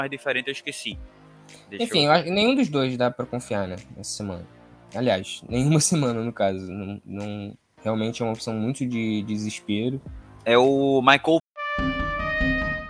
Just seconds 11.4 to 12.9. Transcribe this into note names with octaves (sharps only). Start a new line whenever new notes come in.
D5
C4
D#4
D4 D#5
C4
A#3